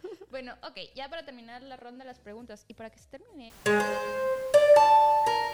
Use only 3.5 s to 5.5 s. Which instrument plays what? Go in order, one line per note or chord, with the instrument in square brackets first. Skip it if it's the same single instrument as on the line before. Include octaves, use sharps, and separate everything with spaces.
[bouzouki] G#3
C5
D5
A5
A#4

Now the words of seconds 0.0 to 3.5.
Bueno, ok, ya para terminar la ronda de las preguntas y para que se termine